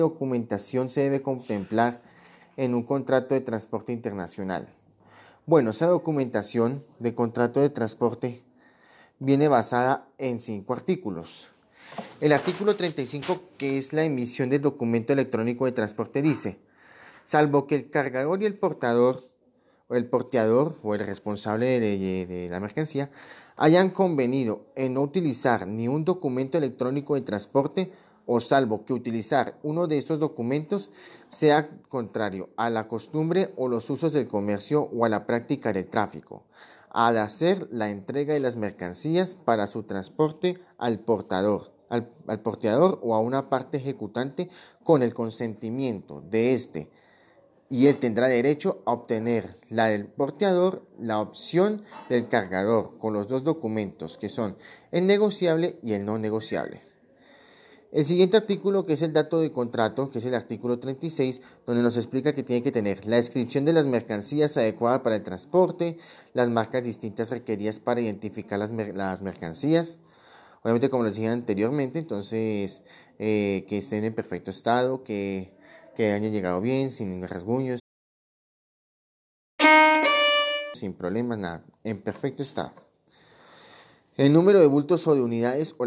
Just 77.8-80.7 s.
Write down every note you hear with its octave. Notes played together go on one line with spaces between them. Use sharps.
D#4
D5